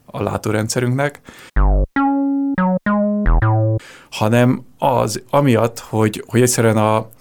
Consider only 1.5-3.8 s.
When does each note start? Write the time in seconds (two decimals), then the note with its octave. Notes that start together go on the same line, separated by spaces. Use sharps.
1.56 G1
1.96 C#4
2.58 F#3
2.86 G#3
3.26 E1
3.42 A2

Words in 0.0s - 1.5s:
a látórendszerünknek,